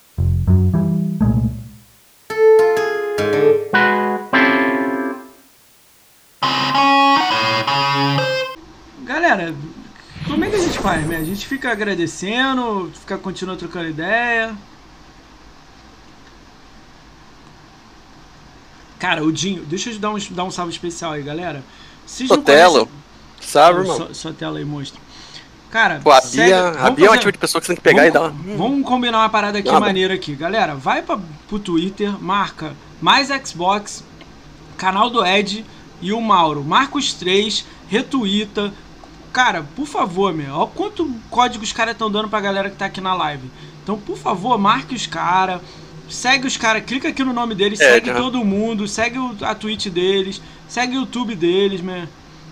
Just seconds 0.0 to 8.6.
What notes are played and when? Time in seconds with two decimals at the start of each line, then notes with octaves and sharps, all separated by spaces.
0.18 F1
0.47 F#2 F#3
0.74 E3 G3
1.21 C2 A#2 G#3 A3
2.30 A4
2.59 F4
2.77 G#4
3.18 G#2
3.33 D3
3.73 G#3 F#4 B4
4.33 C4 C#4 E4 F4 G4 A4
6.43 C#3 C4
6.75 C#4 C#5
7.17 D#4 F#5
7.30 E4 C#5
7.67 C#3
8.18 C5